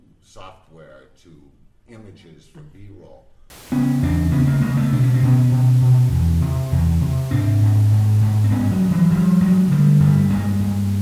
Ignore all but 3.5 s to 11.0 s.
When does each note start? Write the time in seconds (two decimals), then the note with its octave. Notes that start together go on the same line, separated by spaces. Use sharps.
3.72 C#3 B3 C#4
4.02 E2 C4 D4
4.32 C#3 B3 C#4
4.47 A#3 C4
4.61 C#3 G#3 A#3
4.77 A3 B3
4.92 B2 D4
5.03 C#4
5.14 C4
5.23 B2 B3 C#4
5.52 B2
5.82 B2
6.12 E2
6.41 C3
6.71 E2
7.01 C3
7.31 G#2 C4 D4
7.62 G#2
7.92 G#2
8.21 G#2
8.44 C4
8.51 G2 B3 C#4
8.71 F#3 G#3
8.81 G2
8.91 E3 F#3
9.10 G2 F3 G3
9.40 G2 F#3 G#3
9.71 D3 G3 A3
10.00 G2 G3 A3
10.30 G2 G#3 A#3
10.60 G2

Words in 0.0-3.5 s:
software, to images for B-roll